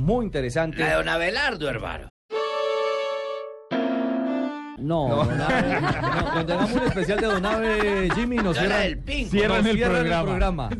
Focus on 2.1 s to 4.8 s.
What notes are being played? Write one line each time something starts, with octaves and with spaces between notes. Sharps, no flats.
A4 C#5 D5
A#3 C4 C#4 E4 F4
D4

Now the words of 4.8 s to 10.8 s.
No, Don Abe, no, cuando tengamos un especial de Don Abe, Jimmy, nos cierran, del Pingo. Cierran, nos el, cierran programa.